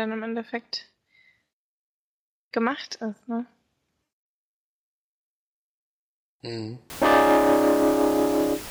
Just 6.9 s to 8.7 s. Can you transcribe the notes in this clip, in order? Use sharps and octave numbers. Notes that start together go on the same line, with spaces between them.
C#4 D#4 F4 G#4 D5